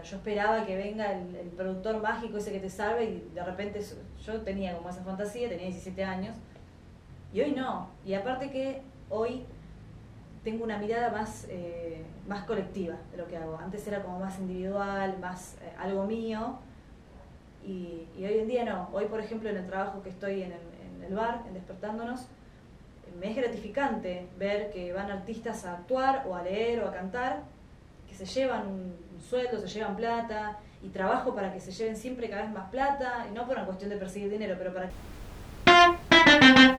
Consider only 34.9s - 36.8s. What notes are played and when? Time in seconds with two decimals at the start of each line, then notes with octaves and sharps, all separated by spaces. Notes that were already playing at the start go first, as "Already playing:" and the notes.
35.68 F4
36.12 E4
36.27 D4
36.42 C4
36.57 C4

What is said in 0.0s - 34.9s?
Yo esperaba que venga el, productor mágico ese que te salve y de repente yo tenía como esa fantasía, tenía 17 años. Y hoy no. Y aparte que hoy tengo una mirada más, eh, más colectiva de lo que hago. Antes era como más individual, más eh, algo mío. Y, y hoy en día no. Hoy, por ejemplo, en el trabajo que estoy en el, en el bar, en Despertándonos, me es gratificante ver que van artistas a actuar o a leer o a cantar, que se llevan un, un sueldo, se llevan plata, y trabajo para que se lleven siempre cada vez más plata, y no por una cuestión de perseguir dinero, pero para